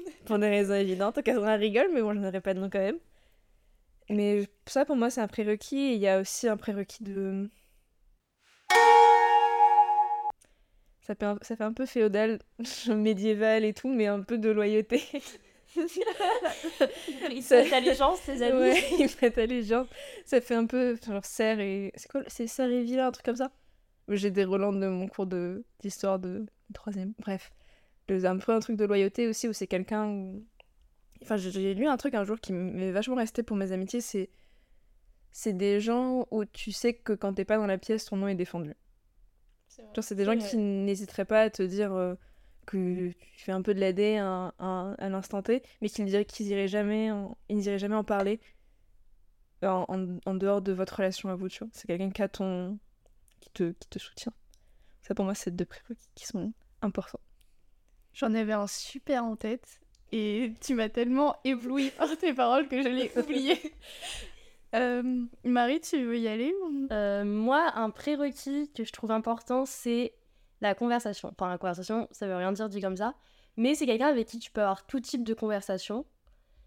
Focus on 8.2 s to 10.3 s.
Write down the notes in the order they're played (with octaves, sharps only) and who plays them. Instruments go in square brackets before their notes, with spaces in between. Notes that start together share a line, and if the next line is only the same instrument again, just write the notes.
[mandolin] F#4 A#4 [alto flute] G#5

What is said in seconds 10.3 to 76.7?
Ça fait, un, ça fait un peu féodal, médiéval et tout, mais un peu de loyauté. Il fait allégeance, ses amis. Ouais, il fait allégeance. Ça fait un peu genre serre et... C'est quoi C'est serre et vilain, un truc comme ça? J'ai des relents de mon cours de- d'histoire de... de troisième. Bref. Un peu un truc de loyauté aussi, où c'est quelqu'un où... Enfin, j'ai- lu un truc un jour qui m'est vachement resté pour mes amitiés, c'est... C'est des gens où tu sais que quand t'es pas dans la pièce, ton nom est défendu. C'est des gens qui n'hésiteraient pas à te dire euh, que tu fais un peu de l'AD à, à, à l'instant T, mais qu'ils diraient qu'ils iraient jamais, en... ils n'iraient jamais en parler en, en- en dehors de votre relation à vous, tu vois. C'est quelqu'un qui a ton... qui te, qui te soutient. Ça, pour moi, c'est deux prérequis qui sont importants. J'en avais un super en tête et tu m'as tellement ébloui par tes paroles que je l'ai oublié. Euh, Marie, tu veux y aller Euh, moi, un prérequis que je trouve important, c'est la conversation. Enfin, la conversation, ça veut rien dire dit comme ça, mais c'est quelqu'un avec qui tu peux avoir tout type de conversation